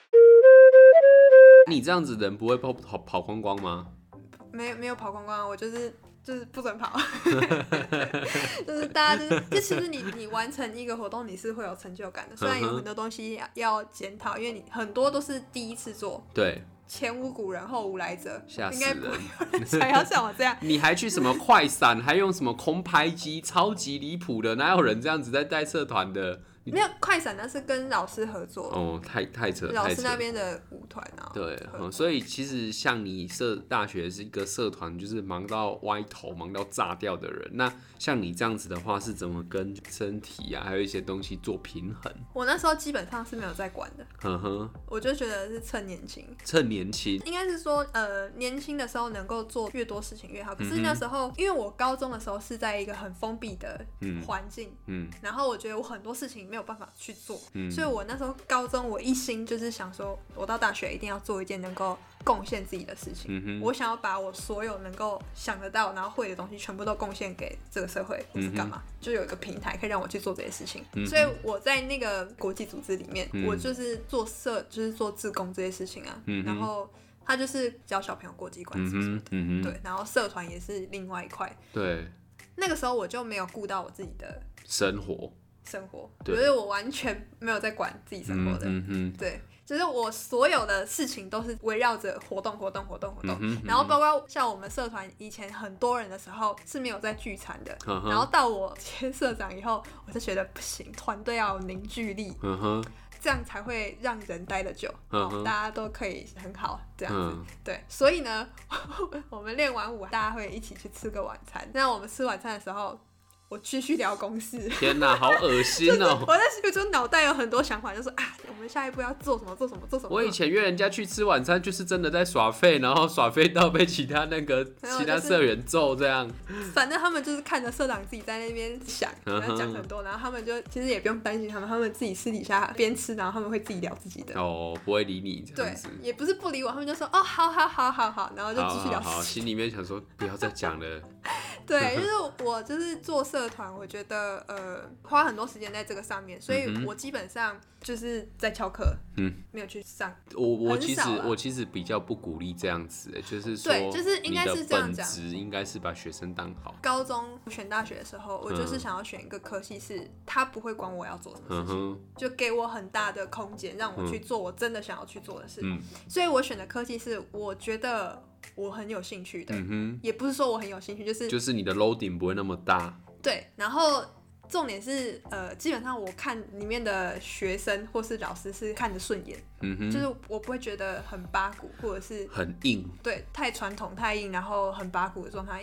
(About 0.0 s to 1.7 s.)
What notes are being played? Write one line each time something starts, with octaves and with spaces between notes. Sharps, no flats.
A#4
C5
C5
E5
C#5
C5